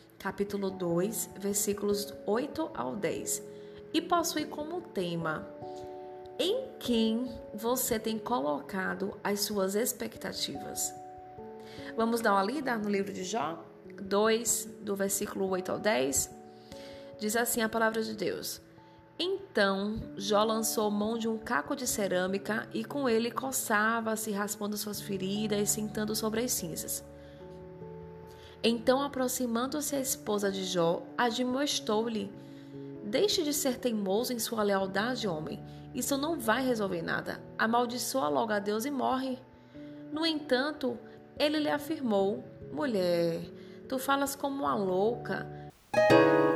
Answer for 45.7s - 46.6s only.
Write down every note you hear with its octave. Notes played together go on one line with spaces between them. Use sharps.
D#5 G#5
D3 D#4 E4 G#4 B4 C#5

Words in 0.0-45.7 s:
capítulo 2, versículos 8 ao 10, e possui como tema: Em quem você tem colocado as suas expectativas? Vamos dar uma lida no livro de Jó 2, do versículo 8 ao 10. Diz assim a palavra de Deus: Então Jó lançou mão de um caco de cerâmica e com ele coçava-se, raspando suas feridas e sentando sobre as cinzas. Então, aproximando-se a esposa de Jó, admoestou-lhe: Deixe de ser teimoso em sua lealdade, homem. Isso não vai resolver nada. Amaldiçoa logo a Deus e morre. No entanto, ele lhe afirmou: Mulher, tu falas como uma louca.